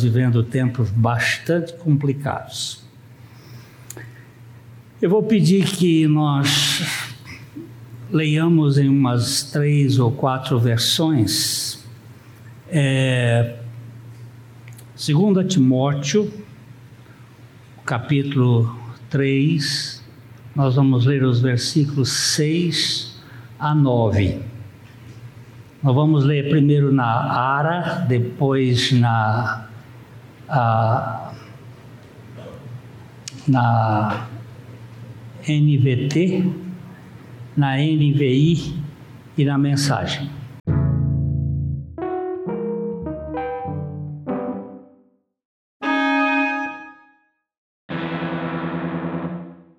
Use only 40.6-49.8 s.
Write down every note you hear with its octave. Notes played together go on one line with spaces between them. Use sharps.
E2 A2 C#3 E3
E4 F#4
F3 G#3 A#4
D2 D#4
B4 G5
F#2 D3
G3 B3 C4 D4
C#4 D#4 G#5 D#6
F2 E3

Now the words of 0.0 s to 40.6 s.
vivendo tempos bastante complicados. Eu vou pedir que nós leiamos em umas três ou quatro versões. É, 2 Timóteo capítulo 3, nós vamos ler os versículos 6 a 9. Nós vamos ler primeiro na Ara, depois na a, na NVT, na NVI e na mensagem.